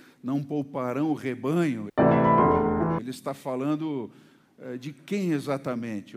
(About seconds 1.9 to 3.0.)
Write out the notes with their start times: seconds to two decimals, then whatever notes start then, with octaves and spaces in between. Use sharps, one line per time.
1.98 D2 C3 E3 D5
2.11 E5
2.24 B5
2.38 F1 E2 D3 C6
2.80 E3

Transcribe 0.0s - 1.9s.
não pouparão o rebanho.